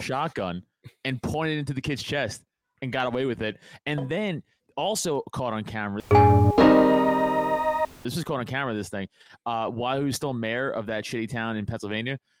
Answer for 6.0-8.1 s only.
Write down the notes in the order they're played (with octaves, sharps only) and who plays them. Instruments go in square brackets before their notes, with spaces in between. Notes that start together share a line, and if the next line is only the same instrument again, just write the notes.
[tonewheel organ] F#2 A2 D4 [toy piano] G#4 G#5
[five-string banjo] D#3 G3 A#4 [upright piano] C4 D#4 [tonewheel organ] D#5 A#5